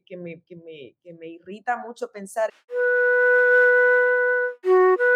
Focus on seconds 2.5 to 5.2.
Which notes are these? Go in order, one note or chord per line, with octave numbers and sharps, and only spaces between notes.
B4
F#4
B4